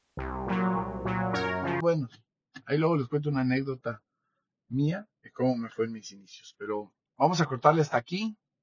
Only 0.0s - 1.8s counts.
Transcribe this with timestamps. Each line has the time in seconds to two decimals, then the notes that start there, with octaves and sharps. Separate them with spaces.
0.17 C2
0.47 A#2 F#3
0.76 C2
1.05 A#2 F#3
1.33 F#2 A#4 C#5
1.62 C#3 F3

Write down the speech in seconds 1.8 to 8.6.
buenos. Ahí luego les cuento una anécdota mía de cómo me fue en mis inicios. Pero vamos a cortarle hasta aquí.